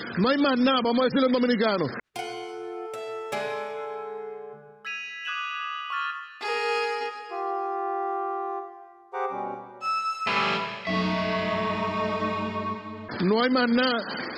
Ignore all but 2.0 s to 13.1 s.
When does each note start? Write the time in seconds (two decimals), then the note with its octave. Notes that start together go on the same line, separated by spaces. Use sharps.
2.16 F4 A4 F#5
2.94 E5
3.32 D3 G#3 G#4
4.85 E6 G#6 B6 D#7 F7
5.25 D6 D#6 F#6 G#6 E7 F#7
5.90 C#6 D6 F6 A6
6.41 G#4 A#4
7.31 F4 G4
9.14 G4 G#4 C5 F#5 A#5 D6
9.31 B2 G3 C#4
9.82 E6
10.27 G3 A3 G#4 B4 C#5
10.87 F#1 B1 G2 A3 D#4 E5 C#6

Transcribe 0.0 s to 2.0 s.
No hay más nada, vamos a decir en dominicano.